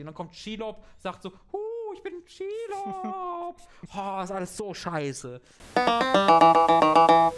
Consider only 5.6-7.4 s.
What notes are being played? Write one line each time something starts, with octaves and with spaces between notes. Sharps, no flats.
B3
A#3
C4
G3
E3
E3
E3
E3
D#3
E3
E3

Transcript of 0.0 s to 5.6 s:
Und dann kommt Shelob, sagt so, huh, ich bin Shelob. oh, ist alles so scheiße.